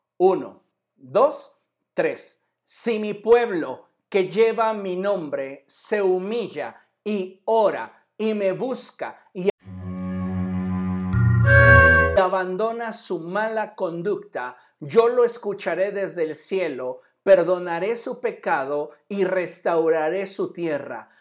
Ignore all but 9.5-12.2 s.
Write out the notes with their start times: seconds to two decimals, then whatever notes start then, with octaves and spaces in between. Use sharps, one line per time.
9.64 F#2
11.13 F2 A#2
11.47 E2 C#5 G6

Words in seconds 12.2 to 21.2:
abandona su mala conducta, yo lo escucharé desde el cielo perdonaré su pecado y restauraré su tierra.